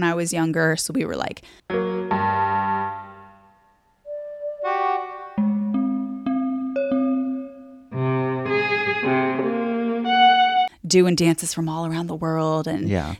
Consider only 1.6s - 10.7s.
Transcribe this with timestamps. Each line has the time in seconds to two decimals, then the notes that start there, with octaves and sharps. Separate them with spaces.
1.70 F#3 A#3
2.11 G2
4.06 D5
4.64 F#4 G4
5.38 G#3
5.74 C4
6.26 C4
6.76 C#5
6.91 C4
7.94 C3
8.49 G#4
9.04 C3
9.43 A#3
10.07 F#5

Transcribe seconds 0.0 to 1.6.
I was younger. So we were like